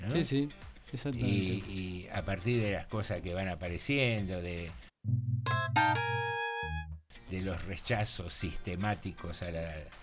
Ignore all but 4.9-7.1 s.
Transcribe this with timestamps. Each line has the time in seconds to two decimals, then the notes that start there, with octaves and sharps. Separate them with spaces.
5.04 G#2 B2
5.46 C5 E5 G#6
5.76 D#4 F5 G5 A5
5.95 A#4 G#5
6.63 D#2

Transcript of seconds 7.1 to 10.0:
de los rechazos sistemáticos a, la-